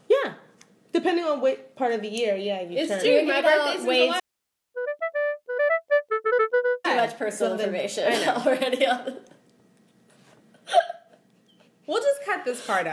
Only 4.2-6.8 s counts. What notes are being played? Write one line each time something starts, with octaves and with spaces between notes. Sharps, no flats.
B4
D5
E5
D5
B4
D5
E5
D5
A4
A4
B4
A4
B4
B4